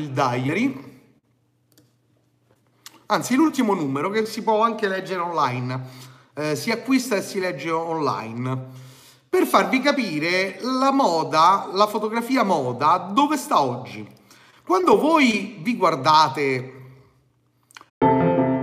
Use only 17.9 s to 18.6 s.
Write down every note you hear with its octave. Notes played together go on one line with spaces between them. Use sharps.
C3 A4
F3
C3